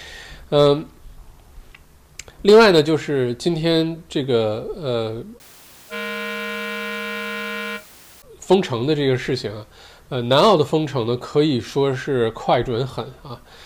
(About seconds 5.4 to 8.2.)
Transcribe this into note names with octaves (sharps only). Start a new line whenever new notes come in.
G#3 A#4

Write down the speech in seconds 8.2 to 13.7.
封城的这个事情啊，呃，南澳的封城呢可以说是快准狠啊。